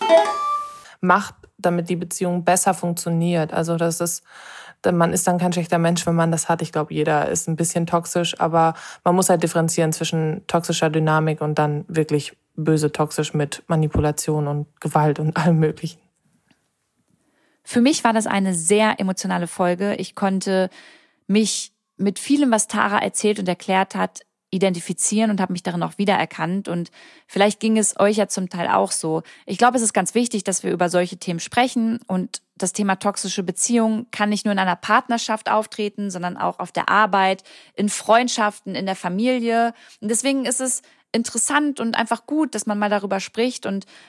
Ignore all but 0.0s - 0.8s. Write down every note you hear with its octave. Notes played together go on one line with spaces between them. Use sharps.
A4
E4
G#4
D5